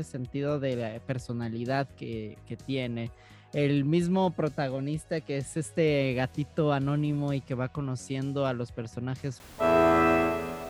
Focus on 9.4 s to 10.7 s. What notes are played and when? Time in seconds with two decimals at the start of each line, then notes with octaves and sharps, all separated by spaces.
9.59 E2 A2 D4 E5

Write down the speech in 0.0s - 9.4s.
sentido de la personalidad que, que tiene. El mismo protagonista que es este gatito anónimo y que va conociendo a los personajes